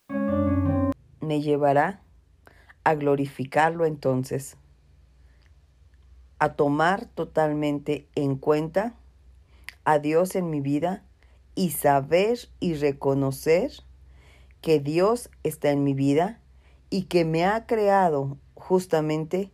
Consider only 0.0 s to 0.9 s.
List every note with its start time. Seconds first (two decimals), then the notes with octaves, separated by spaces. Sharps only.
0.09 G#3 C#4
0.28 F#2 D4
0.47 F#2 C#4
0.65 D#3 C4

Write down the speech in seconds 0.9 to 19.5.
me llevará a glorificarlo entonces, a tomar totalmente en cuenta a Dios en mi vida y saber y reconocer que Dios está en mi vida y que me ha creado justamente